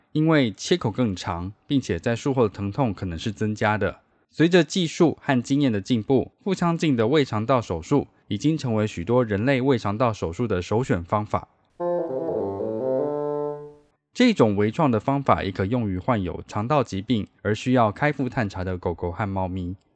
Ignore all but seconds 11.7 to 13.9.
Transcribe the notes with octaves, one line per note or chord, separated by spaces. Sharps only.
F3
E3
C3
E3
F2
A2
G2
A2
C3
D3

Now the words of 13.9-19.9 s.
这种微创的方法也可用于患有肠道疾病而需要开腹探查的狗狗和猫咪。